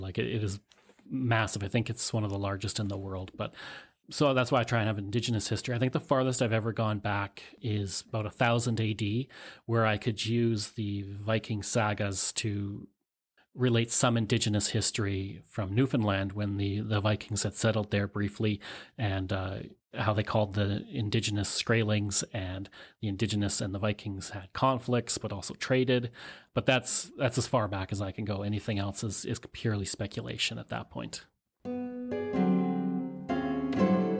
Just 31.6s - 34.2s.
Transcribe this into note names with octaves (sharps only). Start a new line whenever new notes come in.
B3
G#4 D5
D3 F#3 G3 C4
D#2 C4 C#4 F4 G#4 F5
D3 F#3 G3 E4 A4 C5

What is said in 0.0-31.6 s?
Like it, it is massive. I think it's one of the largest in the world, but so that's why I try and have indigenous history. I think the farthest I've ever gone back is about a thousand AD, where I could use the Viking sagas to relate some indigenous history from Newfoundland when the, the Vikings had settled there briefly and uh, how they called the indigenous Skraelings and the indigenous and the Vikings had conflicts, but also traded. But that's that's as far back as I can go. Anything else is, is purely speculation at that point.